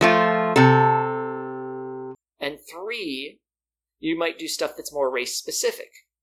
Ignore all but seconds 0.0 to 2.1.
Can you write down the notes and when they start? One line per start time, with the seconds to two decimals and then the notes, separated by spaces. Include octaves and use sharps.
0.01 F3 A3 F4
0.56 C3 A4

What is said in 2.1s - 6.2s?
And three, you might do stuff that's more race specific.